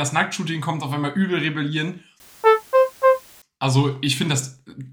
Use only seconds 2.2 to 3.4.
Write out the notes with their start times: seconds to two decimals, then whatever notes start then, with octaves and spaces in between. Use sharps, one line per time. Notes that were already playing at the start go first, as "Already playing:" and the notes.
2.45 A4
2.74 C5
3.03 C5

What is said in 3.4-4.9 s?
Also ich finde das